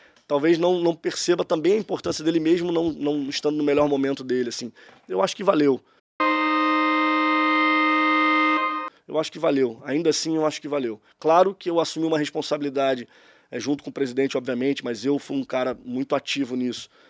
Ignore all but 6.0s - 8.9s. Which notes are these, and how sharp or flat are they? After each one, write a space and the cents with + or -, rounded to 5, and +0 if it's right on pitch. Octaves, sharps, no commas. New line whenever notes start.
D#4 -10 C5 +0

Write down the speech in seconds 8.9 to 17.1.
Eu acho que valeu. Ainda assim, eu acho que valeu. Claro que eu assumi uma responsabilidade é, junto com o presidente, obviamente, mas eu fui um cara muito ativo nisso,